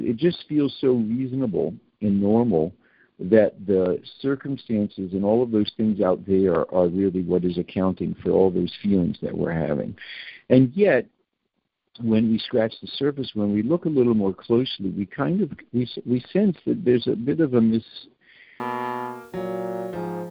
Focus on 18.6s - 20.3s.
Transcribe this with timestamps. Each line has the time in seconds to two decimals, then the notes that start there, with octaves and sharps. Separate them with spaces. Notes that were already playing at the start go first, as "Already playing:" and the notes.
Already playing: B2 A#3
19.33 A#2 F#3
19.93 G#2 F3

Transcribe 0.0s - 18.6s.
It just feels so reasonable and normal that the circumstances and all of those things out there are really what is accounting for all those feelings that we're having. And yet, when we scratch the surface, when we look a little more closely, we kind of we we sense that there's a bit of a mis